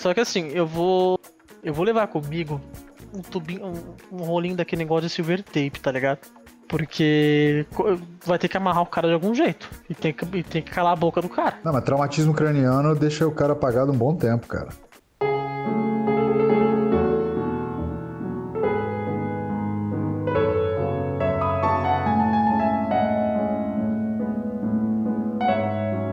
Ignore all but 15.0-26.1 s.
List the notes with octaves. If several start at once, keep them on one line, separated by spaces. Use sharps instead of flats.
C#3 G#4
F#3 A3 C#4
C#3 G#4
A4
G#4
A4
F#3 A3 C#4 G#4
A4
G#4
E2 F#4 A4
B2 F#3
E2
B2 F#3
A4
G#2 G#4 B4
D#3 G#3 B3
G#2
D#3 G#3 B3
B4
F#2 A4 C#5
C#3 F#3 B3
F#2 C#5 E5
B5 D#6
C#3 F#3 B3 A5 C#6
F#5 A5
A2 G#5
A5
G#5
G#3 C#4 A5
E5 G#5
A2 D#5 F#5
G#3 C#4
A2
G#3 B3
A2
G#3 B3
F#5
G#2 C#5 E5
F#3 C#4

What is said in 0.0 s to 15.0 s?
Só que assim, eu vou. Eu vou levar comigo um tubinho, um, um rolinho daquele negócio de silver tape, tá ligado? Porque vai ter que amarrar o cara de algum jeito. E tem que, e tem que calar a boca do cara. Não, mas traumatismo craniano deixa o cara apagado um bom tempo, cara.